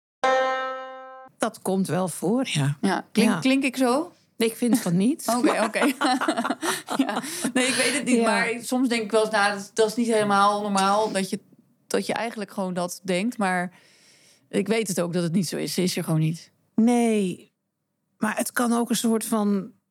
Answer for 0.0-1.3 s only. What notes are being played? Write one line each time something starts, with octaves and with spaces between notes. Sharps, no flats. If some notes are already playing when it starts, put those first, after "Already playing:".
C4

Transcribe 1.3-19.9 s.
Dat komt wel voor, ja. Ja. Klink, Ja. klink ik zo? Ik vind van niet. Oké, oké. ja. Nee, ik weet het niet. Ja. Maar soms denk ik wel eens, nou, dat, dat is niet helemaal normaal dat je, dat je eigenlijk gewoon dat denkt. Maar ik weet het ook dat het niet zo is. Ze is er gewoon niet. Nee, maar het kan ook een soort van